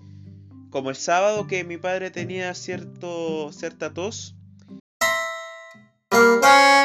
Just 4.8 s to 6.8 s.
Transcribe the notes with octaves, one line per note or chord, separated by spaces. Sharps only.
E5 A#5 C6
G3 A#3 F5
C#4 C5 F5 G5